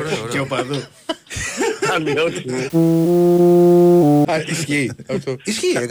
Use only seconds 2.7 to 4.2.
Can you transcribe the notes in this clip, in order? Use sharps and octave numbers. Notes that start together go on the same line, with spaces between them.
E3
F3
F3
D3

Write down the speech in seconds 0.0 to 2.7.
και οπαδού. Αναλώσιμη.